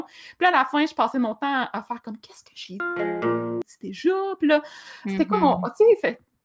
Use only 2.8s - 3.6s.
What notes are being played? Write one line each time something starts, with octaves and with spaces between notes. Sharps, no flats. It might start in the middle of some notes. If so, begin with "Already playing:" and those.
Already playing: F4
F3 G#3
A#2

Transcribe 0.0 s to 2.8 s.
Puis là, à la fin, je passais mon temps à, faire comme qu'est-ce que j'ai